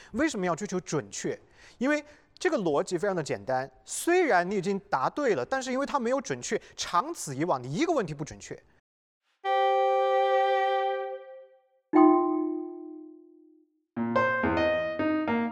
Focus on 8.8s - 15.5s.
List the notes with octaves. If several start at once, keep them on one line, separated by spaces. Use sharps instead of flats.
G4 C5
D#4 F4 E5 G5 C6 D#6
A#2
C5
E2
D#5
D#4
A#3